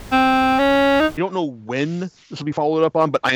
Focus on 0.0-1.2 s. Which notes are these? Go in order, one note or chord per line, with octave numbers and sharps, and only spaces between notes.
C4
C#4
D#4